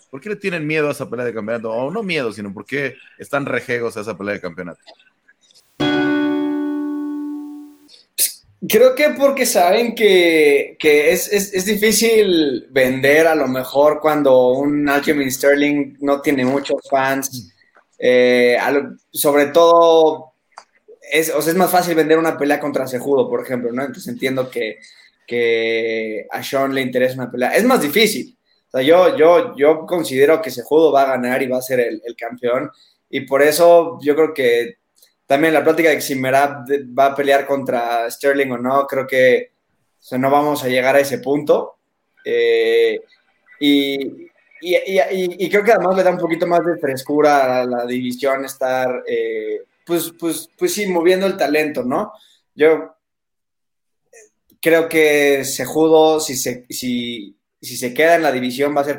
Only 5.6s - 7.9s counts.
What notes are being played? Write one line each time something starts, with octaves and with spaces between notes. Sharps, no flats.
D4 F#4 G#5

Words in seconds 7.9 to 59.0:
Creo que porque saben que, es, difícil vender a lo mejor cuando un Aljamain Sterling no tiene muchos fans. Eh, sobre todo, es, es más fácil vender una pelea contra Sejudo, por ejemplo, ¿no? Entonces entiendo que, que a Sean le interesa una pelea. Es más difícil. O sea, yo, yo, yo considero que Sejudo va a ganar y va a ser el, campeón. Y por eso yo creo que también la plática de que si Merab va a pelear contra Sterling o no, creo que no vamos a llegar a ese punto. Eh, Y, y, creo que además le da un poquito más de frescura a la división estar, eh, pues, pues, pues sí, moviendo el talento, ¿no? Yo creo que Sejudo, si se, si, si se queda en la división, va a ser